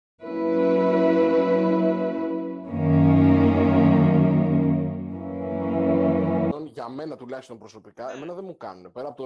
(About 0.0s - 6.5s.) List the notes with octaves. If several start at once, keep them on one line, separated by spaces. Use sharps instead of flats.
F#3 A#3 C#4 E4 B4
F#2 D#3 A#3 C#4
F#2 E3 A#3 C#4